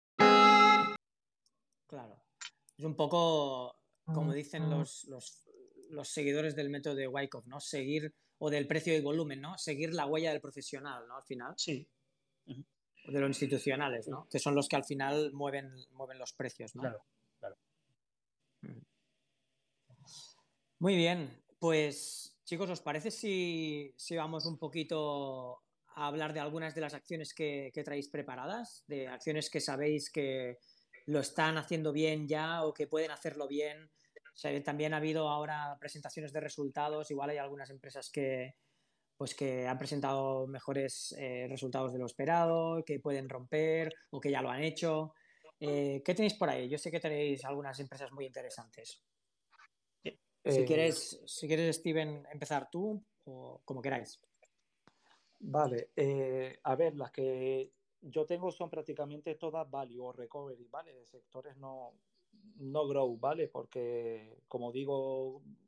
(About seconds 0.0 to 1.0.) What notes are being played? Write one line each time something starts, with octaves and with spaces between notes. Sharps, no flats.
G#3 B3 C4 G#4 E6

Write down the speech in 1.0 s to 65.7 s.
Claro. Es un poco, como dicen los, los, seguidores del método de Wyckoff, ¿no? Seguir, o del precio y volumen, ¿no? Seguir la huella del profesional, ¿no? Al final. Sí. De los institucionales, ¿no? Que son los que al final mueven, mueven los precios, ¿no? Claro. Muy bien, pues chicos, ¿os parece si, vamos un poquito a hablar de algunas de las acciones que, traéis preparadas? De acciones que sabéis que lo están haciendo bien ya o que pueden hacerlo bien. también ha habido ahora presentaciones de resultados, igual hay algunas empresas que, pues que han presentado mejores eh, resultados de lo esperado, que pueden romper o que ya lo han hecho. Eh, ¿Qué tenéis por ahí? Yo sé que tenéis algunas empresas muy interesantes. Si, eh, quieres, si quieres, Steven, empezar tú o como queráis. Vale, eh, a ver, las que yo tengo son prácticamente todas value o recovery, ¿vale? De sectores no, no grow, ¿vale? Porque, como digo,